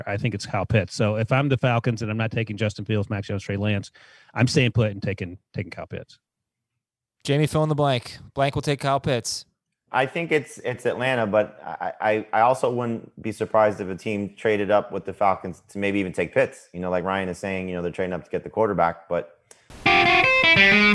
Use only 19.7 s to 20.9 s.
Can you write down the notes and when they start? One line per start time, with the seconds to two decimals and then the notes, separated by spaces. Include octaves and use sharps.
19.86 F4 G4
20.06 F4 F#4
20.24 C5
20.44 E4
20.56 G3
20.72 G#3